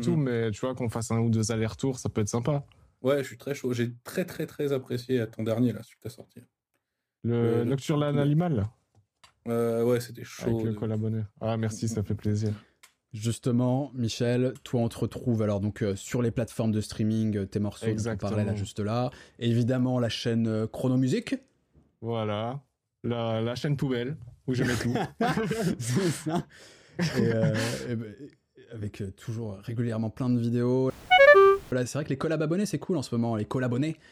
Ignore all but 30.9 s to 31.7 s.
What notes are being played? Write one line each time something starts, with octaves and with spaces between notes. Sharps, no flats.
F#5
C#5
D5
G4